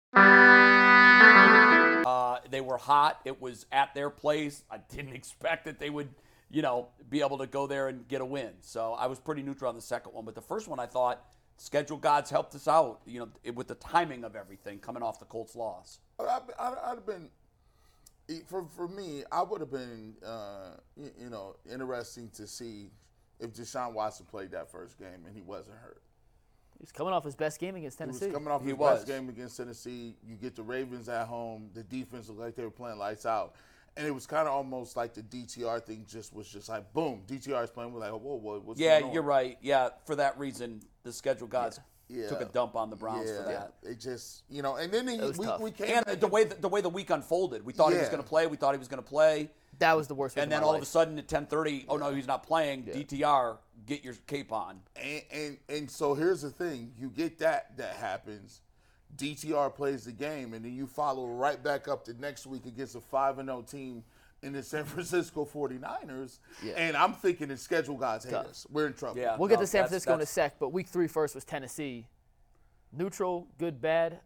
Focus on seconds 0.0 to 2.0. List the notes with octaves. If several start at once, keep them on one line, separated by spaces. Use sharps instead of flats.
G3 B3
A3
G3
A3
E4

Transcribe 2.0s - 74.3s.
Uh, they were hot. It was at their place. I didn't expect that they would, you know, be able to go there and get a win. So I was pretty neutral on the second one. But the first one, I thought schedule gods helped us out, you know, it- with the timing of everything coming off the Colts loss. I'd, I'd, I'd have been for for me. I would have been uh, you, you know interesting to see if Deshaun Watson played that first game and he wasn't hurt. He's coming off his best game against Tennessee. He was coming off He his was. best game against Tennessee. You get the Ravens at home. The defense looked like they were playing lights out. And it was kind of almost like the DTR thing just was just like, boom, DTR is playing. We're like, whoa, whoa, what's Yeah, going on? you're right. Yeah, for that reason, the schedule gods Yeah. took a dump on the Browns yeah, for that. It just, you know, and then he, we, we came And back the way the, the way the week unfolded, we thought he was going to play. We thought he was going to play. that was the worst. week And of then my all life. of a sudden at 10:30, oh no, he's not playing. DTR, get your cape on. And, and and so here's the thing: you get that that happens. DTR plays the game, and then you follow right back up the next week against a five and zero team in the San Francisco 49ers. Yeah. And I'm thinking the schedule gods hate us. We're in trouble. Yeah. We'll get No, to San that's- Francisco in a sec, but week three first was Tennessee. Neutral, good, bad.